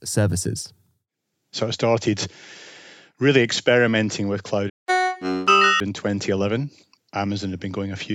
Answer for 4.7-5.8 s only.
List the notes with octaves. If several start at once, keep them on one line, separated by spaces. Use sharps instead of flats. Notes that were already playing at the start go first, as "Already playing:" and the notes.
F#4
F#2
G3 D#6 E6 E7
F#6 A#6